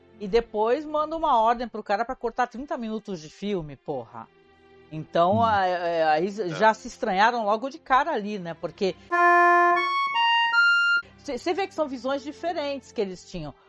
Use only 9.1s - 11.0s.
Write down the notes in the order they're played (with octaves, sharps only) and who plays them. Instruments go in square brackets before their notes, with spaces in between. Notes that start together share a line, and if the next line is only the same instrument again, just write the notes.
[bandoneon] F4
C#6
A#5
F6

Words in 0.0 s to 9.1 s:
e depois manda uma ordem pro cara para cortar 30 minutos de filme, porra. Então, hum. aí é. já se estranharam logo de cara ali, né? Porque